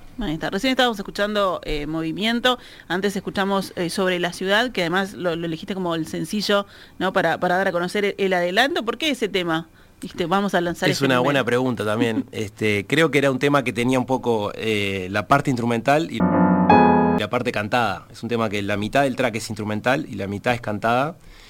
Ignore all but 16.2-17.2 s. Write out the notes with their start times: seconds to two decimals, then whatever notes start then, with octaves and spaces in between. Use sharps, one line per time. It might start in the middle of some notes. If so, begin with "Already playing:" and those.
Already playing: F#2 F3 B3 D4
16.32 F#2 F3 B3 D4
16.70 F2 F3 G#3 B3 G#5